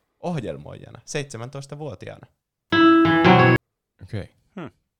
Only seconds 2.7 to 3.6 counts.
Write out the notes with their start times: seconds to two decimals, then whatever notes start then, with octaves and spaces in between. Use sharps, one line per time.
2.72 E4
3.05 E3
3.24 B2 F#3 C4
3.39 C#5